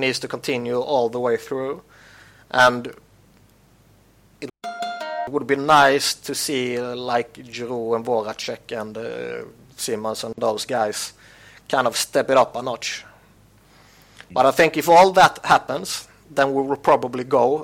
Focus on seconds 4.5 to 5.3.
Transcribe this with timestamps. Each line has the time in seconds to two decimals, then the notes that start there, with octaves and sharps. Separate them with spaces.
4.64 F5
4.82 F5
5.01 D#4